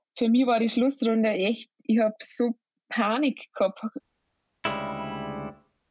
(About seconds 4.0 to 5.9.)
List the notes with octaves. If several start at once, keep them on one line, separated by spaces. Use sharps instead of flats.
D2 C#3 E3 G3 G#3 E4